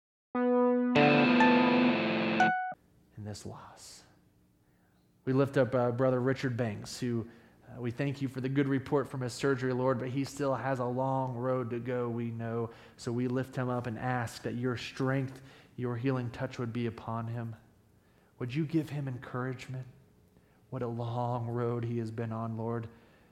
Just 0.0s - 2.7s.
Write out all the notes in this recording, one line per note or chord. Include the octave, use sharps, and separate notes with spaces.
B3
A2 D3 F3
A5
F#5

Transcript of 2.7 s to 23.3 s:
in this loss? We lift up uh, Brother Richard Banks, who uh, we thank you for the good report from his surgery, Lord, but he still has a long road to go, we know. So we lift him up and ask that your strength, your healing touch would be upon him. Would you give him encouragement? What a long road he has been on, Lord.